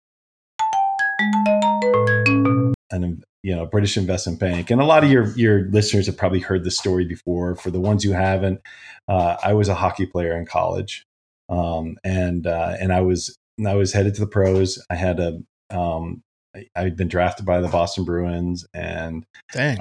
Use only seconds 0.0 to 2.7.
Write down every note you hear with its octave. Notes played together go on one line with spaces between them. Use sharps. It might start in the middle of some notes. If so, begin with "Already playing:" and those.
A5
G5
G#6
G#3
A5
D#5
A#5
B4
A2
G#6
C#4
B2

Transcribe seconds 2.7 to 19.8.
an you know British investment bank, and a lot of your your listeners have probably heard this story before. For the ones who haven't, uh, I was a hockey player in college um, and uh, and I was I was headed to the pros. I had a um, I, I'd been drafted by the Boston Bruins, and Dang.